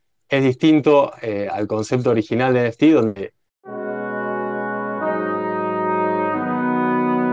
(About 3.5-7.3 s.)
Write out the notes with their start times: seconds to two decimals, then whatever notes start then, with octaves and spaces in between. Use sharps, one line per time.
3.66 B2 G#3 C#4 F#4 B4
4.99 G#2 F#3 D#4
6.33 D#3 F#3 B3